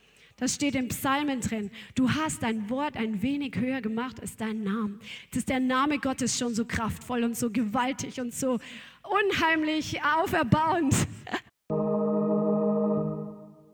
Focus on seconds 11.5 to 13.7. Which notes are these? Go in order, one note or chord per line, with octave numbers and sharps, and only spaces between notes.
D#3 G#3